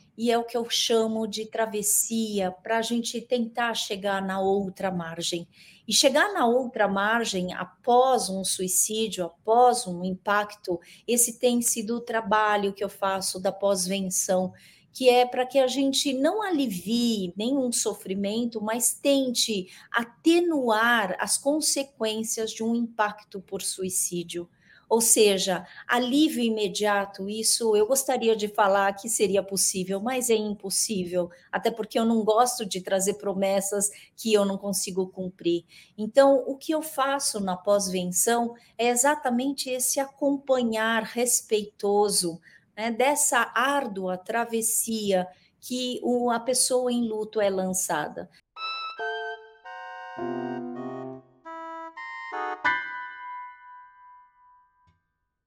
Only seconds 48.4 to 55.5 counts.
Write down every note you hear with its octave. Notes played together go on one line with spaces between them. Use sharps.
E6
A4 F5 A5 G6
C5 F#5 A#5
C3 B3 F4
C3 F#4 D#5
E4
A#5 C6
D#4 F#4 G#4 A4
B5 F#6 G6 A6 B6 C7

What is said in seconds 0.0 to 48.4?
e é o que eu chamo de travessia para a gente tentar chegar na outra margem. E chegar na outra margem após um suicídio, após um impacto, esse tem sido o trabalho que eu faço da pós-venção, que é para que a gente não alivie nenhum sofrimento, mas tente atenuar as consequências de um impacto por suicídio. Ou seja, alívio imediato, isso eu gostaria de falar que seria possível, mas é impossível, até porque eu não gosto de trazer promessas que eu não consigo cumprir. Então, o que eu faço na pós-venção é exatamente esse acompanhar respeitoso né, dessa árdua travessia que a pessoa em luto é lançada,